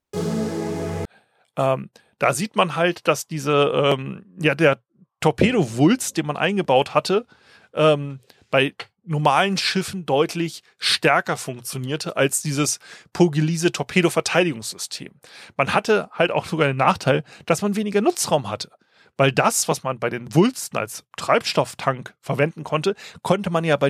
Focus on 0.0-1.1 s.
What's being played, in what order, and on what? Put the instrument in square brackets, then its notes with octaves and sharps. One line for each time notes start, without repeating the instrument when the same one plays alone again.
[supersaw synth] F#2 E3 A3 G#4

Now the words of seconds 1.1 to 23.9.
Ähm, da sieht man halt, dass diese ähm, ja der Torpedowulst, den man eingebaut hatte, ähm, bei normalen Schiffen deutlich stärker funktionierte als dieses Pogilise Torpedo-Verteidigungssystem. Man hatte halt auch sogar den Nachteil, dass man weniger Nutzraum hatte. Weil das, was man bei den Wulsten als Treibstofftank verwenden konnte, konnte man ja bei